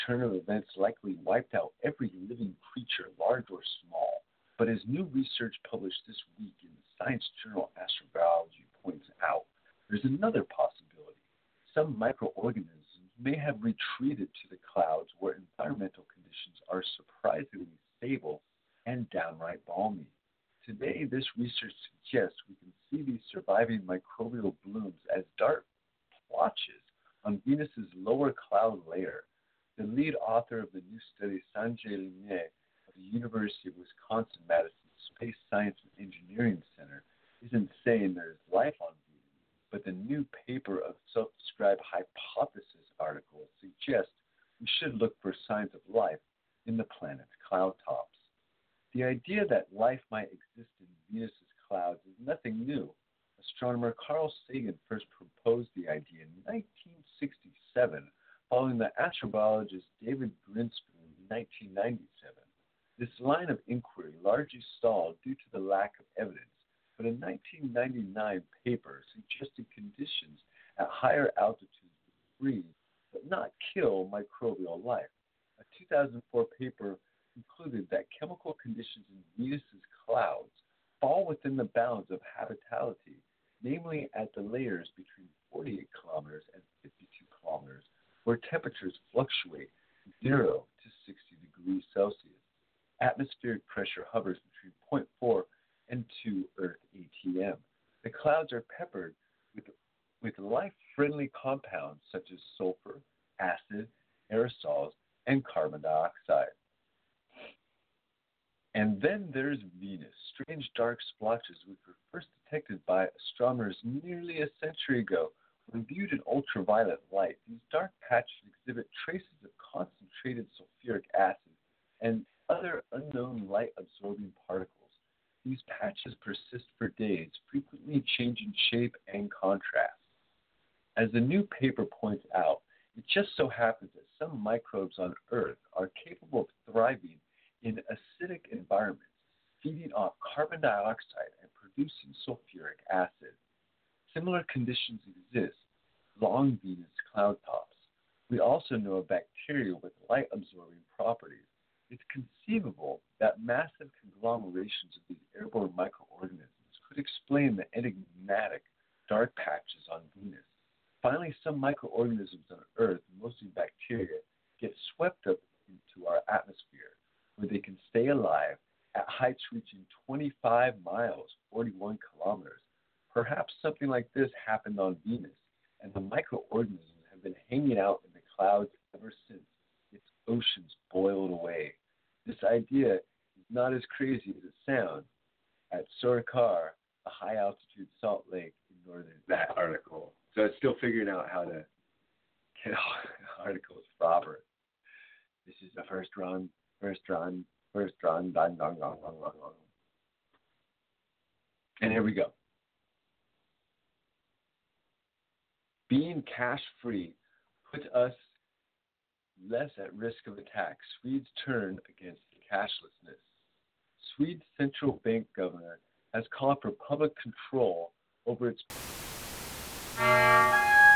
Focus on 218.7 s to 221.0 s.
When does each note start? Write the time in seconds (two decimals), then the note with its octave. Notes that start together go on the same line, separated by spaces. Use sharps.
219.98 B2 A#3
220.52 G#5